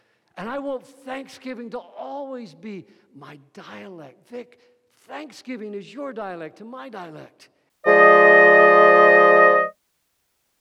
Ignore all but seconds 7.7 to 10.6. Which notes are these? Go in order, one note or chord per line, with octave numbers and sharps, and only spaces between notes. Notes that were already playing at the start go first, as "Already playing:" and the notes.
F3 G#3 C5 D5 D#5